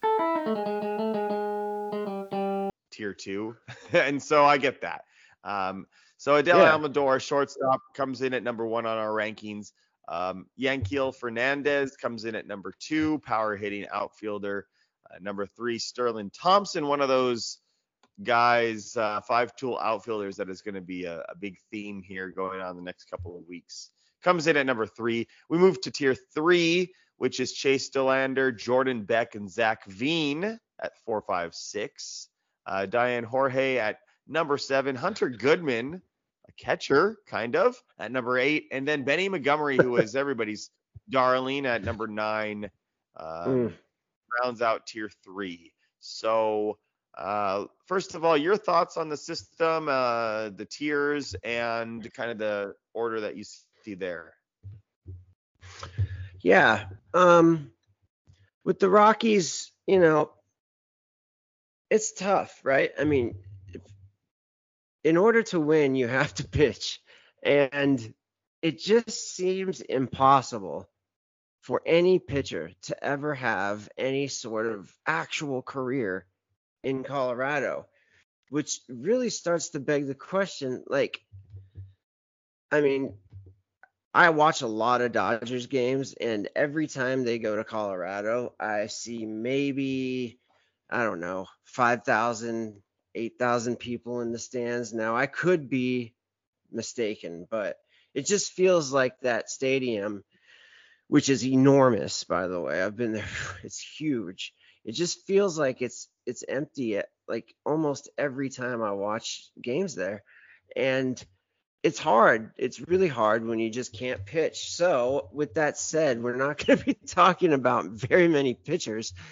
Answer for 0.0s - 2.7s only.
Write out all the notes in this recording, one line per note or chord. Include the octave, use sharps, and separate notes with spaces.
A4
E4
D#4
A3
G#3
G#3
G#3
A3
G#3
G#3
G#3
G3
G3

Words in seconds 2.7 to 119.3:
tier two, and so I get that. Um, so Adael Yeah. Amador, shortstop, comes in at number one on our rankings. Um, Yanquiel Fernandez comes in at number two, power hitting outfielder. Uh, number three, Sterling Thompson, one of those guys, uh, five tool outfielders that is going to be a, a big theme here going on the next couple of weeks. Comes in at number three. We move to tier three, which is Chase Dollander, Jordan Beck, and Zach Veen at four, five, six. Uh, Dyan Jorge at number seven. Hunter Goodman, a catcher, kind of, at number eight. And then Benny Montgomery, who is everybody's darling, at number nine. Uh, Mm. rounds out tier three. So, uh, first of all, your thoughts on the system, uh, the tiers, and kind of the order that you see there. Yeah. Um with the Rockies, you know, it's tough, right? I mean, if, in order to win, you have to pitch. And it just seems impossible for any pitcher to ever have any sort of actual career in Colorado, which really starts to beg the question like I mean, I watch a lot of Dodgers games, and every time they go to Colorado, I see maybe, I don't know, 5,000, 8,000 people in the stands. Now, I could be mistaken, but it just feels like that stadium, which is enormous, by the way. I've been there, it's huge. It just feels like it's it's empty at like almost every time I watch games there. And it's hard. It's really hard when you just can't pitch. So, with that said, we're not going to be talking about very many pitchers